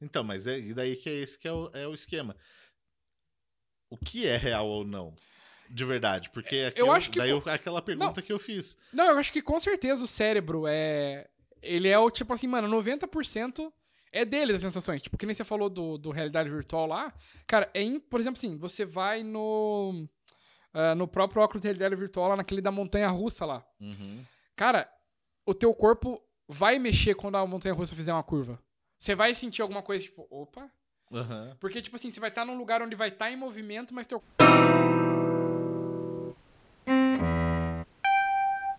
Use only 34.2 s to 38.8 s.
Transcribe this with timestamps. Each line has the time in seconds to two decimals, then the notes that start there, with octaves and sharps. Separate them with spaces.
34.39 B2 E3 G3 C4 D#4
36.88 C4
37.19 E2
38.04 G5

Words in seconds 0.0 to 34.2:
Então, mas é e daí que é esse que é o, é o esquema. O que é real ou não? De verdade, porque aquilo, acho que daí eu- aquela pergunta que eu fiz. Não, eu acho que com certeza o cérebro é. Ele é o tipo assim, mano, 90% é dele as sensações. Tipo, que nem você falou do, do realidade virtual lá. Cara, é. im- Por exemplo, assim, você vai no. Ah, no próprio óculos de realidade virtual, lá naquele da montanha russa lá. Uhum. Cara, o teu corpo vai mexer quando a montanha russa fizer uma curva. Você vai sentir alguma coisa, tipo, opa. Aham. Porque, tipo assim, você vai estar num lugar onde vai estar em movimento, mas teu